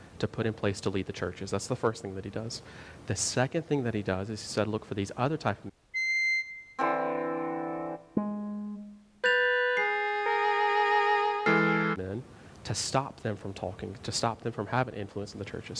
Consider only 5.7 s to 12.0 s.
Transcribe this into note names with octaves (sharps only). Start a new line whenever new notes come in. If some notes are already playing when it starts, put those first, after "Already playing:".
C7
D3 E3 C4
G#3
B4 G6 A6 F7
G#4 C7
A#4
E3 G#3 A4 F6 C7